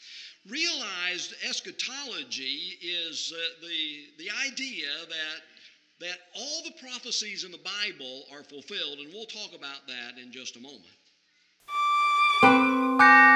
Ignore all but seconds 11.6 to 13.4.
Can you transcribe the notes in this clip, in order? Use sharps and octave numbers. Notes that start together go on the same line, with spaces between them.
D6
C4 B4
G#5 D6 F#6 G6 A#6 C#7